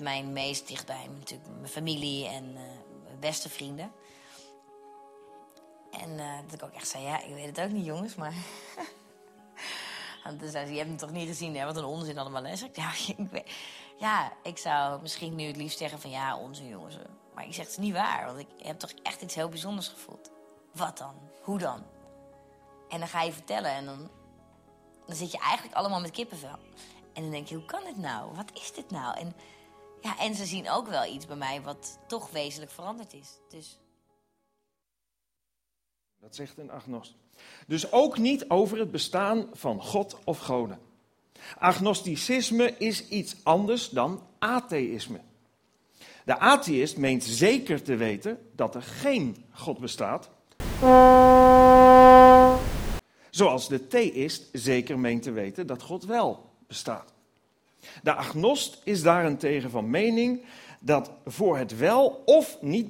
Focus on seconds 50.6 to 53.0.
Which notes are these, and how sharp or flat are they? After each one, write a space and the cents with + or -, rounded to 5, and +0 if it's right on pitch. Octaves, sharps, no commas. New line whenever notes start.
C4 -40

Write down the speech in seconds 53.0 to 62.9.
zoals de theïst zeker meent te weten dat God wel bestaat. De agnost is daarentegen van mening dat voor het wel of niet